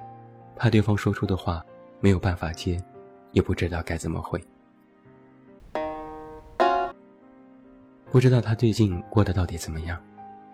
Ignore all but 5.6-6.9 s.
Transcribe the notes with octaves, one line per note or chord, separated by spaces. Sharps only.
D#3
C#4 F4 F#4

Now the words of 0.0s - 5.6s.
怕对方说出的话没有办法接，也不知道该怎么回。